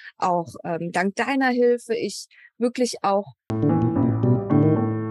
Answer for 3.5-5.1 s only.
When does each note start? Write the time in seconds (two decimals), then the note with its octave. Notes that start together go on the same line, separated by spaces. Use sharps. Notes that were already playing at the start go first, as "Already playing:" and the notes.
Already playing: A2
3.63 D3
3.69 E3
3.82 A#2
3.96 A1
4.03 A#2
4.23 B2 G3
4.50 A2 D3
4.63 D#3
4.76 A2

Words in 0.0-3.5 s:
Auch ähm, dank deiner Hilfe ich wirklich auch